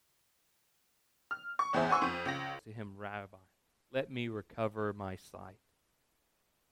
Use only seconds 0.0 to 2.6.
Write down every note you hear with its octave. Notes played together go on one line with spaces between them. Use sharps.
F6
C#6
A1 E2 G#4 C5 E5
F#5 G#5 C6 C#6 E6
F2 G6 D#7
C#2 A#6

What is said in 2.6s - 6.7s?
to him, Rabbi, let me recover my sight.